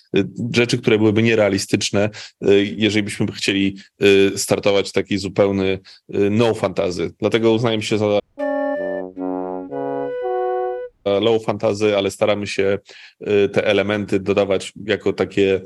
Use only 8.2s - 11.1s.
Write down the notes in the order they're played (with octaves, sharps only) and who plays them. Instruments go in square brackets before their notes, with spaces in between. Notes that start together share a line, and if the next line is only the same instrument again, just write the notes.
[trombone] C#4 [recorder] D5
[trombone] F#2
[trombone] F#2 [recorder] C#4
[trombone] C#3 [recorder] B4
[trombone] F#4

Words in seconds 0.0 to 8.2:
E, rzeczy, które byłyby nierealistyczne, e, jeżeli byśmy chcieli startować taki zupełny no fantazy. Dlatego uznajemy się za